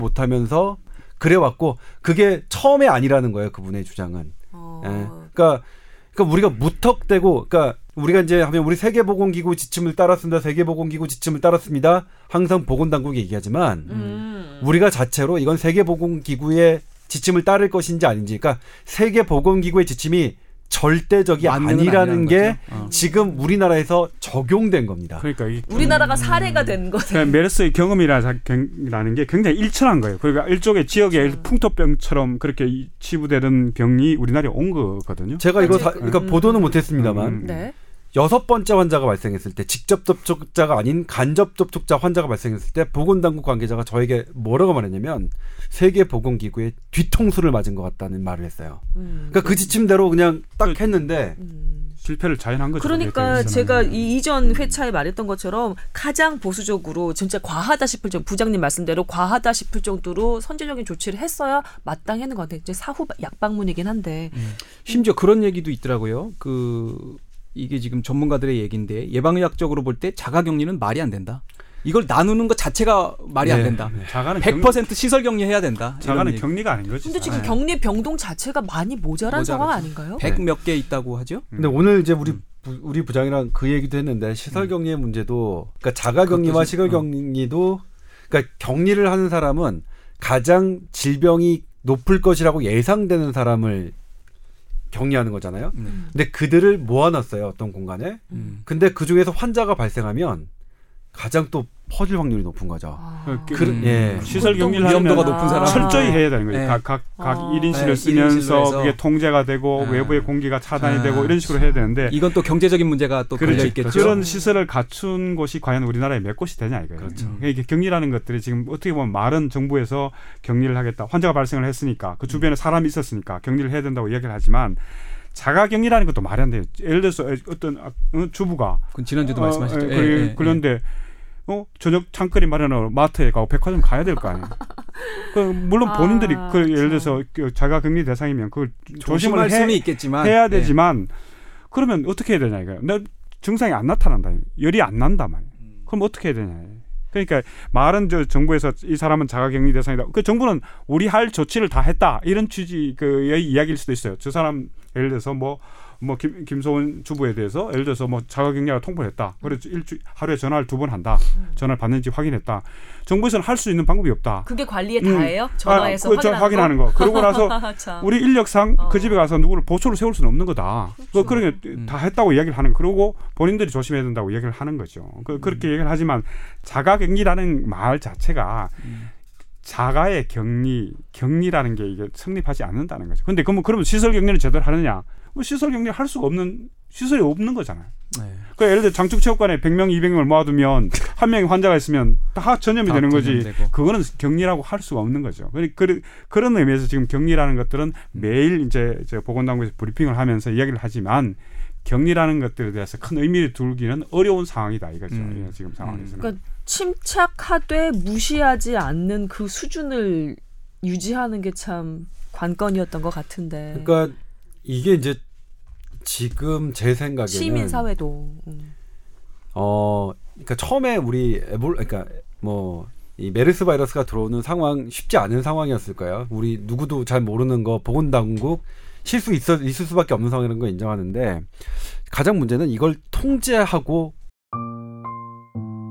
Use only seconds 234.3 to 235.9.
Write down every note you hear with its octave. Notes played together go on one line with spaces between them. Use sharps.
A#2 D6
C6
A2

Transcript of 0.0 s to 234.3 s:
못하면서 그래 왔고 그게 처음에 아니라는 거예요 그분의 주장은. 어. 예. 그러니까 그러니까 우리가 무턱대고 그러니까 우리가 이제 하면 우리 세계보건기구 지침을 따랐습니다. 세계보건기구 지침을 따랐습니다. 항상 보건당국이 얘기하지만 음. 우리가 자체로 이건 세계보건기구의 지침을 따를 것인지 아닌지, 그러니까 세계 보건기구의 지침이 절대적이 아니라는 아니라는 게. 어. 지금 우리나라에서 적용된 겁니다. 그러니까 이 우리나라가 사례가 된 거죠. 그러니까 메르스의 경험이라는 게 굉장히 일천한 거예요. 그러니까 일종의 지역의 그렇죠. 풍토병처럼 그렇게 이- 치부되는 병이 우리나라에 온 거거든요. 제가 이거 다, 그러니까 음. 보도는 못했습니다만 음. 네. 여섯 번째 환자가 발생했을 때 직접 접촉자가 아닌 간접 접촉자 환자가 발생했을 때 보건당국 관계자가 저에게 뭐라고 말했냐면 세계 보건기구의 뒤통수를 맞은 것 같다는 말을 했어요. 음. 그러니까 그 지침대로 그냥 딱 그- 했는데 음. 실패를 자연한 거죠. 그러니까 제가. 이 이전 회차에 말했던 것처럼 가장 보수적으로 진짜 과하다 싶을 정도 부장님 말씀대로 과하다 싶을 정도로 선제적인 조치를 했어야 마땅했는 것 같아요. 이제 사후 약방문이긴 한데. 심지어 그런 얘기도 있더라고요. 그 이게 지금 전문가들의 얘기인데 예방의학적으로 볼때 자가격리는 말이 안 된다. 이걸 나누는 것 자체가 말이 안 네. 된다. 자가는 경, 100% 시설 격리해야 된다. 자가는. 격리가 아닌 거지. 근데 지금 자가. 격리 병동 자체가 많이 모자란 모자라죠. 상황 아닌가요? 100몇개 있다고 하죠. 근데 오늘 이제 우리 음. 부, 우리 부장이랑 그 얘기도 했는데 시설 격리의 문제도 그러니까 자가 격리와 시설 좀- 어. 격리도 그러니까 격리를 하는 사람은 가장 질병이 높을 것이라고 예상되는 사람을 격리하는 거잖아요. 네. 근데 그들을 모아놨어요 어떤 공간에. 음. 근데 그 중에서 환자가 발생하면 가장 또 퍼질 확률이 높은 거죠. 아. 그- 그, 음. 예. 시설 그것도 격리를 위험도가 하면 높은 사람. 철저히 해야 되는 거죠. 네. 각, 각, 각 아. 1인실을 네, 쓰면서. 그게 통제가 되고 아. 외부의 공기가 차단이 아. 되고 이런 식으로 해야 되는데 이건 또 경제적인 문제가 또 걸려 그렇지. 있겠죠. 그런 시설을 갖춘 곳이 과연 우리나라에 몇 곳이 되냐 이거예요. 그렇죠. 그러니까 이게 격리라는 것들이 지금 어떻게 보면 말은 정부에서 격리를 하겠다. 환자가 발생을 했으니까 그 주변에 사람이 있었으니까 격리를 해야 된다고 이야기를 하지만 자가 격리라는 것도 말이 안 돼요. 예를 들어서 어떤 아, 어, 주부가 그건 지난주도 어, 말씀하셨죠. 예, 예, 그래, 예, 그런데 어 저녁 창거리 마련하러 마트에 가고 백화점 가야 될거 아니에요. 그 물론 아, 본인들이 그 예를 참. 들어서 그 자가 격리 대상이면 그걸 예. 조심을 해, 수는 있겠지만 해야 예. 되지만 그러면 어떻게 해야 되냐 이거예요. 내 증상이 안 나타난다. 열이 안 난다 말이에요. 음. 그럼 어떻게 해야 되냐. 그러니까 말은 저 정부에서 이 사람은 자가격리 대상이다. 그 정부는 우리 할 조치를 다 했다 이런 취지 그의 이야기일 수도 있어요. 저 사람 예를 들어서 뭐뭐 김소은 주부에 대해서 예를 들어서 뭐 자가격리가 통보를 했다. 그래서 일주 하루에 전화를 두번 한다. 전화를 받는지 확인했다. 정부에서는 할수 있는 방법이 없다. 그게 관리에 음. 다예요? 전화해서 아, 그, 저 확인하는, 확인하는 거. 그러고 나서 거? 참. 우리 인력상 어. 그 집에 가서 누구를 보초를 세울 수는 없는 거다. 그 그러니까 음. 다 했다고 이야기를 하는 거. 그러고 본인들이 조심해야 된다고 이야기를 하는 거죠. 그, 그렇게 음. 얘기를 하지만 자가격리라는 말 자체가 음. 자가의 격리, 격리라는 게 이게 성립하지 않는다는 거죠. 근데 그러면 그러면 시설 격리를 제대로 하느냐? 뭐 시설 격리 할 수가 없는 시설이 없는 거잖아요. 네. 그 예를 들어 장축체육관에 100명, 200명을 모아두면 한 명이 환자가 있으면 다 전염이 다 되는 거지. 전염되고. 그거는 격리라고 할 수가 없는 거죠. 그러- 그런 그런 의미에서 지금 격리라는 것들은 매일 이제 이제 보건당국에서 브리핑을 하면서 이야기를 하지만 격리라는 것들에 대해서 큰 의미를 두기는 어려운 상황이다 이거죠. 음. 예, 지금 상황에서는. 그러니까 침착하되 무시하지 않는 그 수준을 유지하는 게참 관건이었던 것 같은데. 그러니까 이게 이제 지금 제 생각에는 시민 사회도 음. 어 그러니까 처음에 우리 에볼 그러니까 뭐이 메르스 바이러스가 들어오는 상황 쉽지 않은 상황이었을 거예요. 우리 누구도 잘 모르는 거 보건당국 실수 있어 있을 수밖에 없는 상황이라는 거 인정하는데 가장 문제는 이걸 통제하고